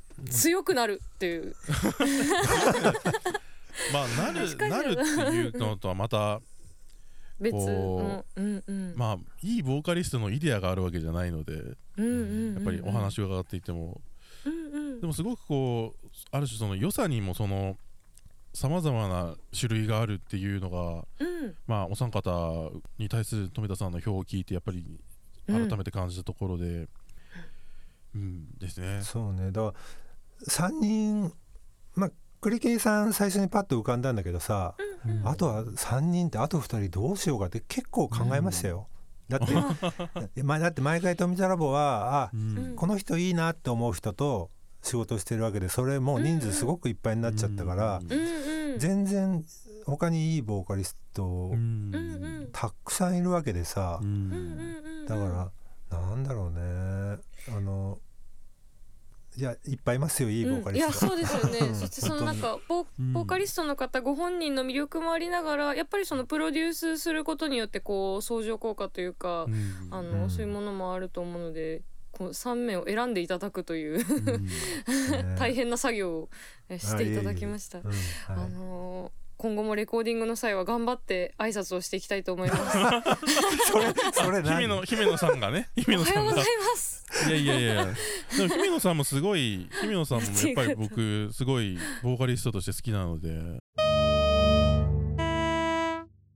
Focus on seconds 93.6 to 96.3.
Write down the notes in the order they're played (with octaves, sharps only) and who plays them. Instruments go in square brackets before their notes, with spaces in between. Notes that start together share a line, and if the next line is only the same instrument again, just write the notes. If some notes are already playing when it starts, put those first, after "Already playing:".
[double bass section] D2 G2 A3 [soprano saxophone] D#5
[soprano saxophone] E4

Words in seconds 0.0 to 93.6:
強くなるっていうまあなる なるっていうのとはまた別のこうんうん。まあいいボーカリストのイデアがあるわけじゃないのでうんうんうんやっぱりお話を伺っていても。うんうん。でもすごくこうある種その良さにもそのさまざまな種類があるっていうのがうん。まあお三方に対する富田さんの表を聞いてやっぱり改めて感じたところでうん。ですね。う。そうね。だか ら3人 まあ栗圭さん最初にパッと浮かんだんだけどさ、うん。あとは3人ってあと2人どうしようかって結構考えましたよ。だってまあだって毎回富田ラボはあこの人いいなって思う人と仕事してるわけでそれもう人数すごくいっぱいになっちゃったから、うんうんうん。全然他にいいボーカリストたくさんいるわけでさ、だからなんだろうね。あのいやいっぱいいますよいいボーカリスト。うんいやそうですよ うん。ねそしてそのなんかボうん。ボーカリストの方ご本人の魅力もありながらやっぱりそのプロデュースすることによってこう相乗効果というか、うん。あの、うん。そういうものもあると思うのでこう3名を選んでいただくといううん。ね。大変な作業をえしていただきました。うん。あはい。のー今後もレコーディングの際は頑張って挨拶をしていきたいと思います。それそれ何？姫野姫野さんがね姫お野さんがはようございます。いやいやいやでも姫野さんもすごい姫野さんもやっぱり僕すごいボーカリストとして好きなので